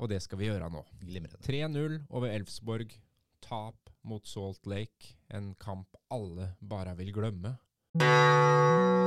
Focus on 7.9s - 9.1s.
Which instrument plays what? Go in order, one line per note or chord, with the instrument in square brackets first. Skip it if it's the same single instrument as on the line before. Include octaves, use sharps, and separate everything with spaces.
[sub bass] E3
[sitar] B2 [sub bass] D3
[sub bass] E3
F#3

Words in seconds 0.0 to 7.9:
Og det skal vi gjøre nå. 3-0 over Elfsborg. Tap mot Salt Lake. En kamp alle bare vil glemme.